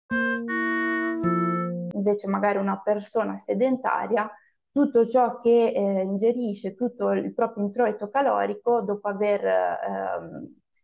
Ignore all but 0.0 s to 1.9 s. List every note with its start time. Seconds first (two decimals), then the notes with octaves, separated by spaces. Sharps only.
0.11 A#3 C5
0.49 E4 F#4
1.24 F3 A4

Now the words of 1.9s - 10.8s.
Invece magari una persona sedentaria tutto ciò che eh, ingerisce, tutto il proprio introito calorico, dopo aver ehm,